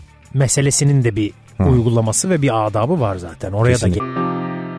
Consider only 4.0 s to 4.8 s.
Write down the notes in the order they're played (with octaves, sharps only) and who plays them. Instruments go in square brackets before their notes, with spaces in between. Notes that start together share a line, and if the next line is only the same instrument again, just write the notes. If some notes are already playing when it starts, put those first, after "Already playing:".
Already playing: [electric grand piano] C3 [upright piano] D6
[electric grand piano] F3 C4 D#4 G4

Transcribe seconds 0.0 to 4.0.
meselesinin de bir uygulaması ve bir adabı var zaten. Oraya Kesinlikle.